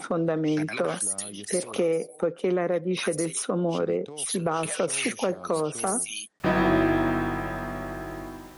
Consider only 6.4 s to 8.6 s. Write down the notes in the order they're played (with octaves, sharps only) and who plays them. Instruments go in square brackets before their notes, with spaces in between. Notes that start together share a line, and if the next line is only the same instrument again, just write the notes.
[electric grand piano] G1 F#3 B3 D#4 E4